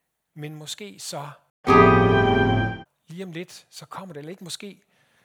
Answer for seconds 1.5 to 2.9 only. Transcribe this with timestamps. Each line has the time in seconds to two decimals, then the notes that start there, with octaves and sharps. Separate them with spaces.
1.67 G1 F2 A2 B3 G4 G#4 G5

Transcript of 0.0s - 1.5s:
men måske så